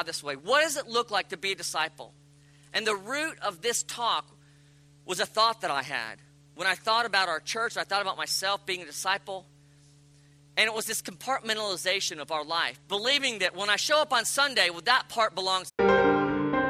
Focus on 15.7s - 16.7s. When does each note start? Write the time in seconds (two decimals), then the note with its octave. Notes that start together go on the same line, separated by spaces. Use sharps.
15.79 G3 A#4
15.89 C5
15.98 A#4
16.04 D3
16.28 D3
16.53 C4 C5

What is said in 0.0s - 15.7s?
this way. What does it look like to be a disciple? And the root of this talk was a thought that I had. When I thought about our church, I thought about myself being a disciple. And it was this compartmentalization of our life, believing that when I show up on Sunday, well, that part belongs